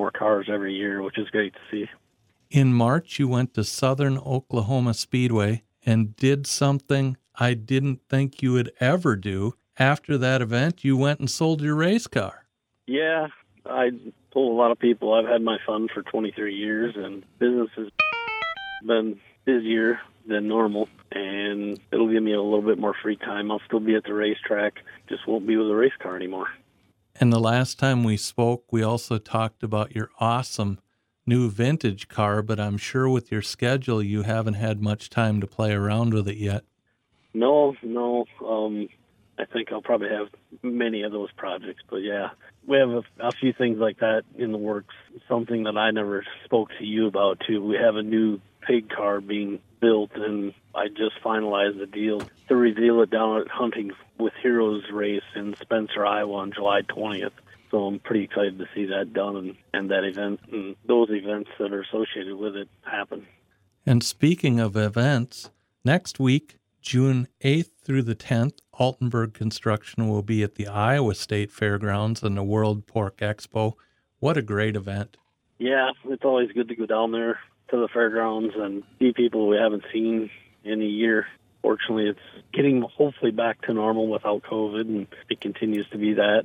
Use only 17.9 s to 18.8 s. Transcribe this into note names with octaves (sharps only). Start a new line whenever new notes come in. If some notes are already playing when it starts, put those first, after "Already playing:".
D#5
A#4
A4
E5
G5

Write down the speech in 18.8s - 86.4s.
been busier than normal, and it'll give me a little bit more free time. I'll still be at the racetrack, just won't be with a race car anymore. And the last time we spoke, we also talked about your awesome new vintage car, but I'm sure with your schedule, you haven't had much time to play around with it yet. No, no. Um, I think I'll probably have many of those projects, but yeah, we have a, a few things like that in the works. Something that I never spoke to you about too. We have a new pig car being built, and I just finalized the deal to reveal it down at Hunting with Heroes race in Spencer, Iowa on July 20th. So I'm pretty excited to see that done and, and that event and those events that are associated with it happen. And speaking of events, next week, June 8th through the 10th, Altenberg Construction will be at the Iowa State Fairgrounds and the World Pork Expo. What a great event! Yeah, it's always good to go down there to the fairgrounds and see people we haven't seen in a year. Fortunately, it's getting hopefully back to normal without COVID, and it continues to be that,